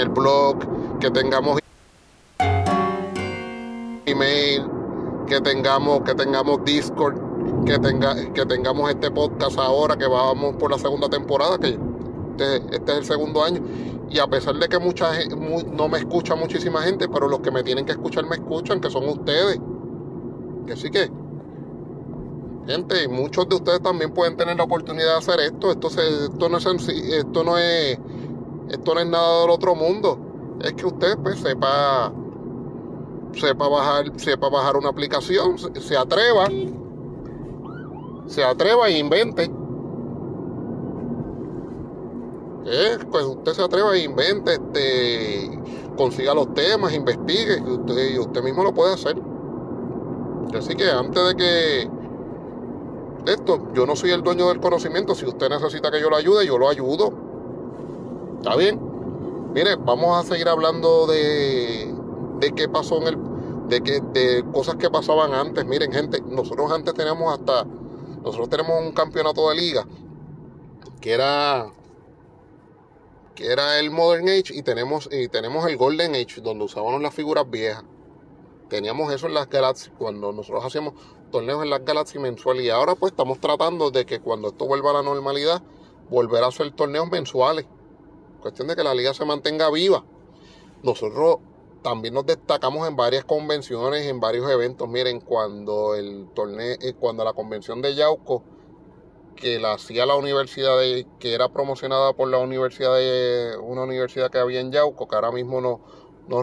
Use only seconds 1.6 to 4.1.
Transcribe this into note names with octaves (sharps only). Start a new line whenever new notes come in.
F#2 G#4 F5 F#5
F#3 G3 C#4 F#4 F5
A#3 F#4 C5